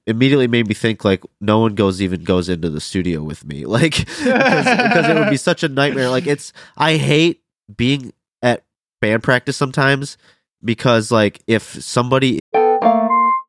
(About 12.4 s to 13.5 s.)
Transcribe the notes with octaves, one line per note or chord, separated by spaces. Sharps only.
B3 A4 G5
A3 A#3 A4 F5
C6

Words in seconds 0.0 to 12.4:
immediately made me think like no one goes even goes into the studio with me, like, because, because it would be such a nightmare. Like, it's I hate being at band practice sometimes because like if somebody